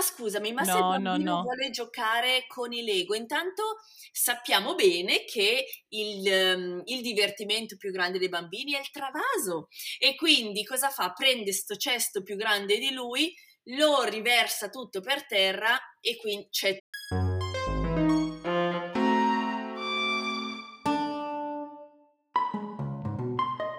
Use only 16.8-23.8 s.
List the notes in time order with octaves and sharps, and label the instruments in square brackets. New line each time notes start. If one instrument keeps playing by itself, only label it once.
[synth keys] G#6
F#2
F#2
C6
C5
G#1
E3
D#4
C#6
[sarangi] F3
[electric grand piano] A3 C4 F#4 [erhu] A#5
[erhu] D6
[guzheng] D4
[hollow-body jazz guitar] B5
G#3
C#2
G#2
B2
C6
D#5